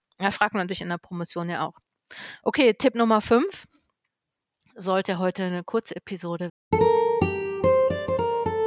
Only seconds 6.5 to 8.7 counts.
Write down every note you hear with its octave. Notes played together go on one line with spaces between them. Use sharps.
A4
A#4
G4
C5
D5
C5
A#4
A4